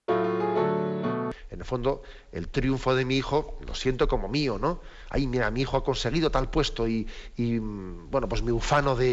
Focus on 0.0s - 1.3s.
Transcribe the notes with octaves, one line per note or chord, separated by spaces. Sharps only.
A2 F#3 A3 F4
F4
G#4
D3 F#3 A3 A4
B2 A3